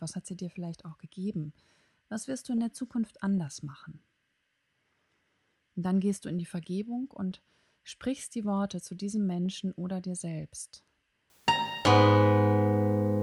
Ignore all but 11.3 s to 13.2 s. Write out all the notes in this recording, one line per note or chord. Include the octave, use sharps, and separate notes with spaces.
A#5
G#2 B3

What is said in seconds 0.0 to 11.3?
Was hat sie dir vielleicht auch gegeben? Was wirst du in der Zukunft anders machen? Und dann gehst du in die Vergebung und sprichst die Worte zu diesem Menschen oder dir selbst.